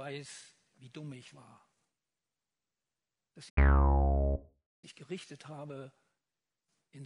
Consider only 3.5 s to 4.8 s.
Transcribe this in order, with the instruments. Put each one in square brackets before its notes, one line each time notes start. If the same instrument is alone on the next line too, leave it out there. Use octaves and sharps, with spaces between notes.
[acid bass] C#2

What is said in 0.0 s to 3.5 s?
weiß, wie dumm ich war, dass